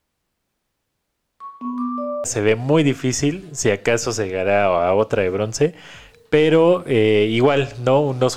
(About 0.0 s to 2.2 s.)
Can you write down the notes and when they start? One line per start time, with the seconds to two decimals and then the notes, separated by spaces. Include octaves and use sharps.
1.40 C#6
1.61 B3
1.78 D6
1.98 D5